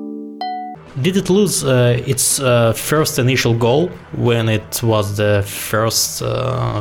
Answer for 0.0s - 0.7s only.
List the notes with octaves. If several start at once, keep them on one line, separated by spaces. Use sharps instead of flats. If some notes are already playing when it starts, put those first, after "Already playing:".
Already playing: A3 D4 F#4 A4
F#5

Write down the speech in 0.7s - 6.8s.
Did it lose uh, its uh, first initial goal when it was the first uh,